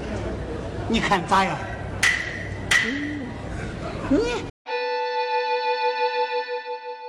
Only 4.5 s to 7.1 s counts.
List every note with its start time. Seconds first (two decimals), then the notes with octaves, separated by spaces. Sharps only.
4.67 B4 A5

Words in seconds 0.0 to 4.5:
你看咋样？你